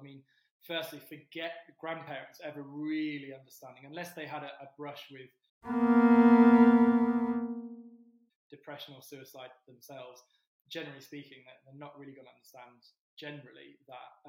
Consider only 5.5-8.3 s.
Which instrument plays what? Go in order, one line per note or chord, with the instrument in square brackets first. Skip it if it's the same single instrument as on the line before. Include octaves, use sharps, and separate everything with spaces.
[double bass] A#3 B3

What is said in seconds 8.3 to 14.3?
depression or suicide themselves. Generally speaking, they're not really going to understand generally that.